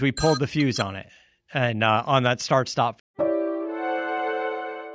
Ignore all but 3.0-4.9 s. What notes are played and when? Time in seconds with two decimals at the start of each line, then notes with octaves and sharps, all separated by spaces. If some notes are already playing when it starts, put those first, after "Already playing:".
3.19 E4 G4 C#5 D5
3.68 A4 C5 F#5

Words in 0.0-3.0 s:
We pulled the fuse on it. And uh, on that start stop